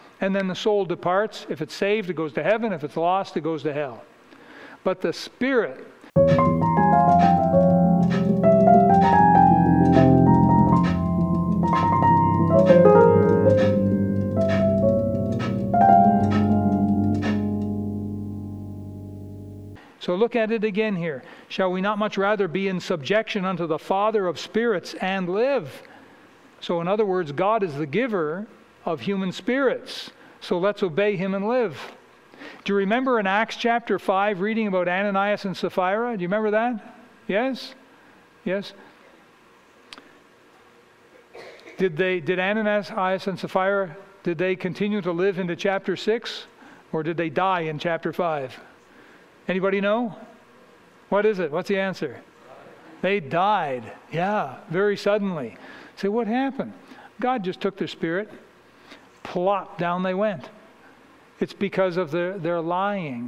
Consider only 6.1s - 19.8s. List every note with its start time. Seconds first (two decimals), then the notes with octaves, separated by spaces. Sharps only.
6.16 E2 C#5
6.31 E2
6.38 C6
6.46 E2
6.61 E2 A#5
6.77 G3 G#5
6.92 G3 F5
7.07 F2 F5
7.23 E3 G5
7.38 F2 E5
7.53 F2 C#5
7.68 F2
7.83 G#3
7.98 C3
8.14 G3
8.29 G3
8.43 C2 E5
8.60 G3
8.67 F5
8.74 G3
8.90 F2 G5
9.03 F2 A#5
9.13 G#5
9.20 F1
9.35 F1 G5
9.50 E3
9.65 F1
9.80 C3
9.96 C3
10.11 F3
10.26 C#2 A#5
10.41 C#2
10.49 A#5
10.57 C#2
10.67 A#5
10.72 F2 C6
10.87 F1
11.03 F2
11.18 E3
11.33 E3
11.48 G#3
11.63 E3 A#5
11.73 C6
11.78 G1 A#5
11.92 C3 C6
12.02 A#5
12.09 E3
12.24 G1
12.39 E3
12.50 E5
12.54 G2 C#5
12.69 F3 C5
12.84 F3 G#4
12.95 A#4
13.00 G#1 G#4
13.15 G2
13.23 A#4
13.31 G#1
13.45 G1 C5
13.61 G3
13.76 G2
13.92 G3
14.06 G1
14.21 G1
14.37 G3 E5
14.52 C2
14.60 E5
14.68 C2
14.82 A#2 C#5
14.97 C2
15.13 C2
15.28 A#2
15.43 C2
15.58 C2
15.73 G#3 F5
15.81 G5
15.88 C2 F5
16.05 G#3
16.19 G1
16.35 G#3
16.50 G#3
16.65 G2
16.80 G#3
16.95 G1
17.10 G#3
17.25 G#3